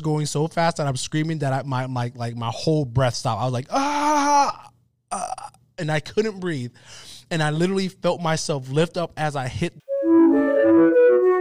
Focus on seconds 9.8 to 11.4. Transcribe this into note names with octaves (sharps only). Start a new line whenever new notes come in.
C#5
E4
C#4
A4 D5
C#5
E4
B4
B4
F#4
F#4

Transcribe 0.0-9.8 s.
going so fast that i'm screaming that I, my, my like my whole breath stopped i was like ah, ah and I couldn't breathe. And I literally felt myself lift up as I hit